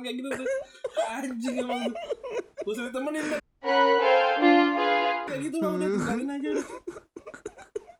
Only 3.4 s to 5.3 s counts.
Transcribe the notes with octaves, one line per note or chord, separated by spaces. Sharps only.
C#4 A#4 F#5 B5 F#6
A4 C5 F5 G5 G#5 G6
D4 F4
F4 G#4 B4 F5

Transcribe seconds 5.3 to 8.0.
kayak gitu bang. Udah tinggalin aja.